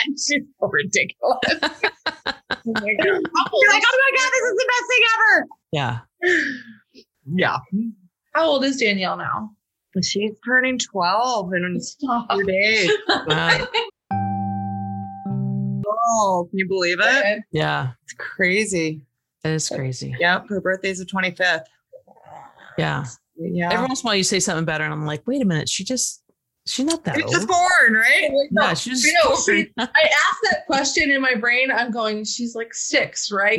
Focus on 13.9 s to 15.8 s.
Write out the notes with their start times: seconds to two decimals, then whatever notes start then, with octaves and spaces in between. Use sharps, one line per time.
14.11 G#2 G3 G5
15.25 C3 G3